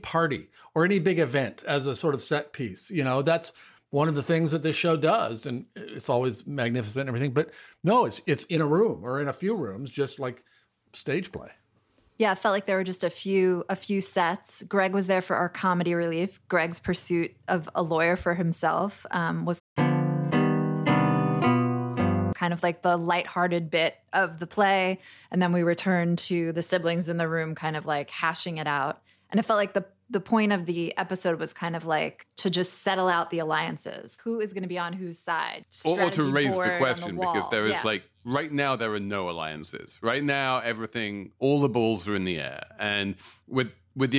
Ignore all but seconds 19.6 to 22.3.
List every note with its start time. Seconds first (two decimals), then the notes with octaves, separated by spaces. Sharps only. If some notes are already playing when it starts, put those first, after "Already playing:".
19.78 D3 F3 B3
20.32 D#3 G3 B3
20.86 C3 D#3 G3 B3 D4
21.42 B2 B3 F4
21.97 G2 F3 B3